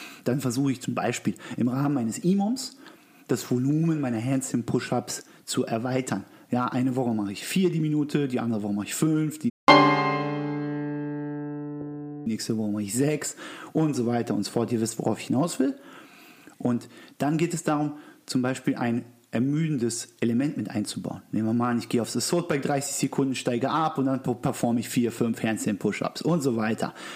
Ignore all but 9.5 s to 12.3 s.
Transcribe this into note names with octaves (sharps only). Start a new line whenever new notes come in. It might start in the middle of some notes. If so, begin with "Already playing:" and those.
D3 G#3 C#4 D4 G4 C6